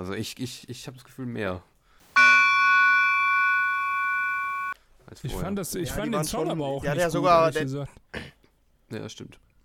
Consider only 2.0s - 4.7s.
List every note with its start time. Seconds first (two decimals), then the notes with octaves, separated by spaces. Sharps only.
2.16 C#6 F#6 D7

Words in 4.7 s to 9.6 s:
Ich vorher. fand, das, ich Ja, fand die den Song schon- aber auch der hat nicht ja gut, sogar- der- gesagt. Ja, das stimmt.